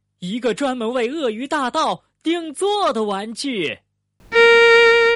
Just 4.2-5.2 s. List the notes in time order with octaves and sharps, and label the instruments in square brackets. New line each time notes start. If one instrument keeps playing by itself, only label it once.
[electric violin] A#4